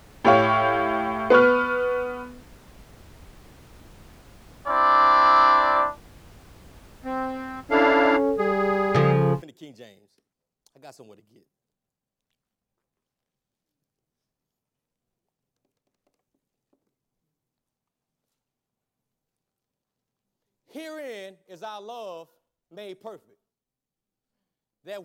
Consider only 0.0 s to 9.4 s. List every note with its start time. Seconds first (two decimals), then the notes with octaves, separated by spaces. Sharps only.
0.24 A2 G4 C#5 F5
1.30 B3 B4 C#6 F6
4.68 C4 D4 E4 D5
7.05 C4
7.70 C#4 D4 E4 A4 F5
8.39 G3 G#4
8.95 C#3 F3 A4